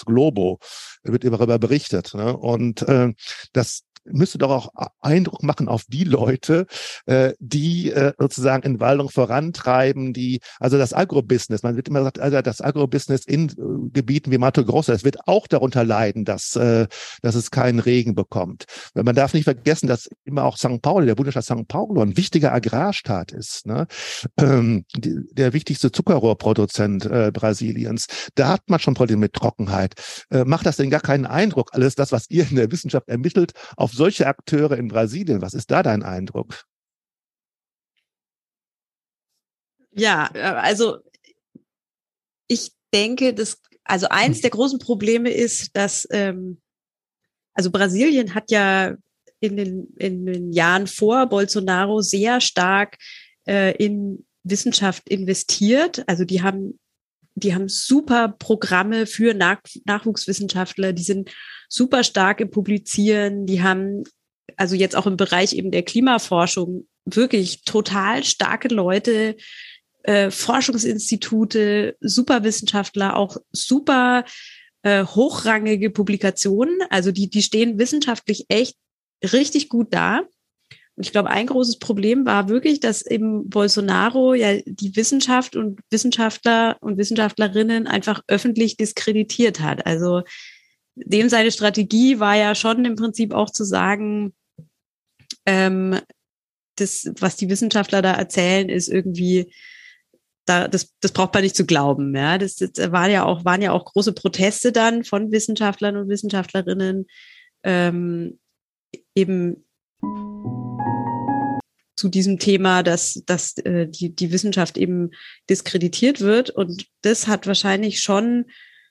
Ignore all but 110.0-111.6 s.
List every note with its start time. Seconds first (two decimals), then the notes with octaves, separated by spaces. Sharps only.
110.03 G#3 B5
110.44 B2
110.79 G#5
110.86 B2 A#5
111.06 A#5
111.27 C#4 G#5
111.41 G#5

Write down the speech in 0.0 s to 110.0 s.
Globo, wird darüber berichtet. Ne? Und äh, das müsste doch auch Eindruck machen auf die Leute, äh, die äh, sozusagen in Waldung vorantreiben, die, also das Agrobusiness, man wird immer gesagt, also das Agrobusiness in äh, Gebieten wie Mato Grosso, es wird auch darunter leiden, dass, äh, dass es keinen Regen bekommt. Man darf nicht vergessen, dass immer auch St. Paulo, der Bundesstaat St. Paulo, ein wichtiger Agrarstaat ist, ne? ähm, die, der wichtigste Zuckerrohrproduzent äh, Brasiliens. Da hat man schon Probleme mit Trockenheit. Äh, macht das denn gar keinen Eindruck, alles das, was ihr in der Wissenschaft ermittelt, auf solche Akteure in Brasilien? Was ist da dein Eindruck? Ja, äh, also ich denke, dass also eins der großen Probleme ist, dass ähm, also Brasilien hat ja in den, in den Jahren vor Bolsonaro sehr stark äh, in Wissenschaft investiert. Also die haben die haben super Programme für Nach Nachwuchswissenschaftler, die sind super stark im Publizieren, die haben also jetzt auch im Bereich eben der Klimaforschung wirklich total starke Leute, äh, Forschungsinstitute, Superwissenschaftler, auch super äh, hochrangige Publikationen. Also die, die stehen wissenschaftlich echt richtig gut da. Und ich glaube, ein großes Problem war wirklich, dass eben Bolsonaro ja die Wissenschaft und Wissenschaftler und Wissenschaftlerinnen einfach öffentlich diskreditiert hat. Also dem seine Strategie war ja schon im Prinzip auch zu sagen, ähm, das, was die Wissenschaftler da erzählen, ist irgendwie, da, das, das braucht man nicht zu glauben. Ja, das, das waren ja auch, waren ja auch große Proteste dann von Wissenschaftlern und Wissenschaftlerinnen, ähm, eben